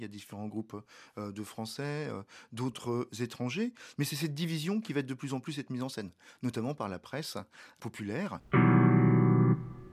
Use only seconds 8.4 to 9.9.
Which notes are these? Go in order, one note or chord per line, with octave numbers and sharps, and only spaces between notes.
B2 D#3 E3 F#3 G3